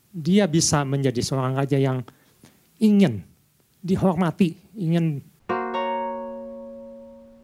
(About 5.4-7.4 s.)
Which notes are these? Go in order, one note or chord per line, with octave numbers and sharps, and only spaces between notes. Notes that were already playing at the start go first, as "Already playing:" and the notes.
A#3 F#4 C5
C#5 A#5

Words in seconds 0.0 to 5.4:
dia bisa menjadi seorang raja yang ingin dihormati, ingin